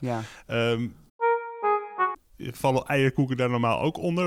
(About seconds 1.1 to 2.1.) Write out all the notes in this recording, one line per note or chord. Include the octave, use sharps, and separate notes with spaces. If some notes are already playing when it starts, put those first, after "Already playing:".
A#4
G#4
F#4